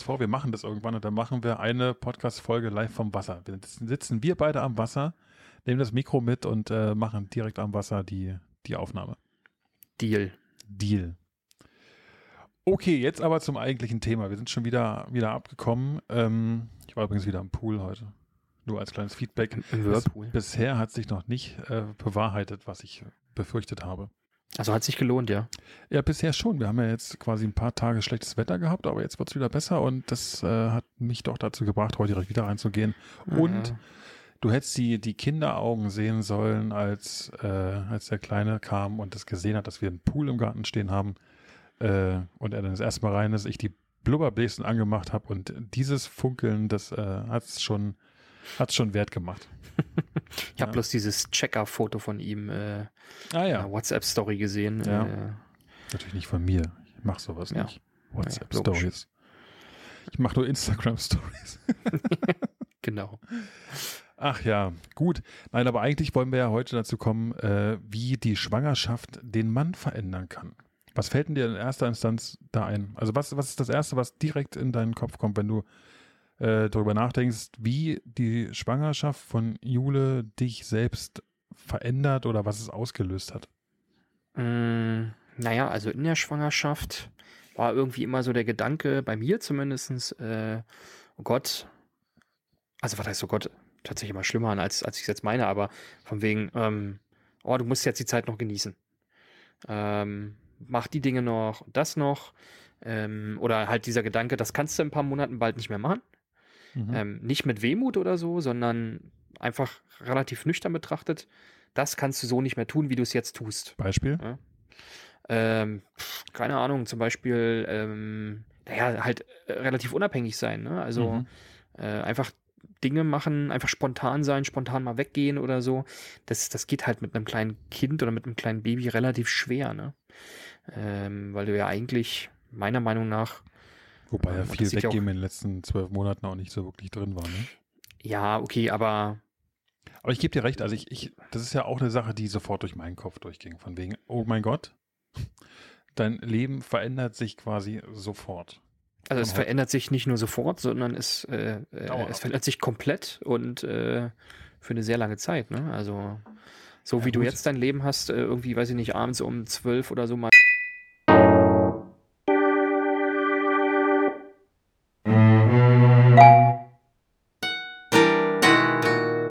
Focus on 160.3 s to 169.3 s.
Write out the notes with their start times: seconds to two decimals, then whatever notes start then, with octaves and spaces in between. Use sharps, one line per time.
160.32 B6 D#7
161.08 F#2 A2 D#4
162.28 D4 G4
165.07 A2
165.50 B2
166.17 F5 G#5
167.43 F#5
167.92 E3 G3 D4 A#4 D5
168.42 B2 D#3 G#3 E4 F#4 F#5
168.82 A#2 F#4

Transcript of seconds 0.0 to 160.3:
vor, wir machen das irgendwann und dann machen wir eine Podcast-Folge live vom Wasser. Wir sitzen wir beide am Wasser, nehmen das Mikro mit und äh, machen direkt am Wasser die, die Aufnahme. Deal. Deal. Okay, jetzt aber zum eigentlichen Thema. Wir sind schon wieder, wieder abgekommen. Ähm, ich war übrigens wieder am Pool heute. Nur als kleines Feedback. Im Whirlpool. Bisher hat sich noch nicht äh, bewahrheitet, was ich befürchtet habe. Also hat sich gelohnt, ja. Ja, bisher schon. Wir haben ja jetzt quasi ein paar Tage schlechtes Wetter gehabt, aber jetzt wird's wieder besser und das äh, hat mich doch dazu gebracht, heute direkt wieder reinzugehen. Und Ja. du hättest die, die Kinderaugen sehen sollen, als, äh, als der Kleine kam und das gesehen hat, dass wir einen Pool im Garten stehen haben äh, und er dann das erste Mal rein ist, ich die Blubberbläschen angemacht habe und dieses Funkeln, das äh, hat's schon, hat's schon wert gemacht. Ich habe Ja. bloß dieses Checker-Foto von ihm äh, Ah in der WhatsApp-Story gesehen. Ja. Äh, Natürlich nicht von mir. Ich mache sowas Ja. nicht. WhatsApp Ja, logisch. Stories. Ich mache nur Instagram Stories. genau. Ach ja, gut. Nein, aber eigentlich wollen wir ja heute dazu kommen, äh, wie die Schwangerschaft den Mann verändern kann. Was fällt denn dir in erster Instanz da ein? Also was, was ist das Erste, was direkt in deinen Kopf kommt, wenn du äh, darüber nachdenkst, wie die Schwangerschaft von Jule dich selbst verändert oder was es ausgelöst hat? Mm, naja, also in der Schwangerschaft war irgendwie immer so der Gedanke, bei mir zumindestens, äh, oh Gott, also was heißt oh Gott, sich immer schlimmer an, als, als ich es jetzt meine, aber von wegen, ähm, oh, du musst jetzt die Zeit noch genießen. Ähm, mach die Dinge noch, das noch, ähm, oder halt dieser Gedanke, das kannst du in ein paar Monaten bald nicht mehr machen. Mhm. Ähm, nicht mit Wehmut oder so, sondern einfach relativ nüchtern betrachtet. Das kannst du so nicht mehr tun, wie du es jetzt tust. Beispiel? Ja. Ähm, keine Ahnung, zum Beispiel, ähm, naja, halt äh, relativ unabhängig sein, ne? Also Mhm. äh, einfach Dinge machen, einfach spontan sein, spontan mal weggehen oder so. Das, das geht halt mit einem kleinen Kind oder mit einem kleinen Baby relativ schwer, ne? Ähm, weil du ja eigentlich, meiner Meinung nach, Wobei ja Und das viel sieht ja Weggeben in den letzten zwölf Monaten auch nicht so wirklich drin war. Ne? ja, okay, aber Aber ich gebe dir recht, also ich, ich, das ist ja auch eine Sache, die sofort durch meinen Kopf durchging. Von wegen, oh mein Gott, dein Leben verändert sich quasi sofort. Also es heute- verändert sich nicht nur sofort, sondern es, äh, äh, Dauerhaft. es verändert sich komplett und äh, für eine sehr lange Zeit. Ne? Also so Ja, wie du gut. jetzt dein Leben hast, äh, irgendwie, weiß ich nicht, abends um zwölf oder so mal